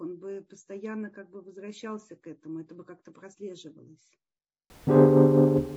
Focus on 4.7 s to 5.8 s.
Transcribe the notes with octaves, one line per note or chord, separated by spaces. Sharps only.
D3 B3 D4 G4 G#4 C5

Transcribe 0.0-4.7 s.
Он бы постоянно как бы возвращался к этому, это бы как-то прослеживалось